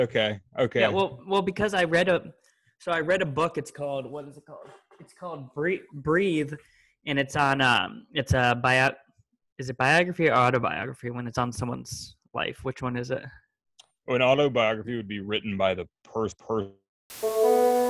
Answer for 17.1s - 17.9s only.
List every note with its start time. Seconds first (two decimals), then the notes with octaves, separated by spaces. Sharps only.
17.23 A3
17.43 B3